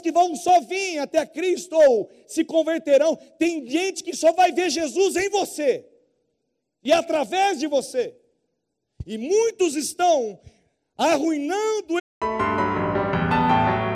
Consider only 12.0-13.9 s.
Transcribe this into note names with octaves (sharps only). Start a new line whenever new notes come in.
A3 B5
G2 C6
F#3 B5
A1
G3
E2
B3 A5
A2 G5
F#3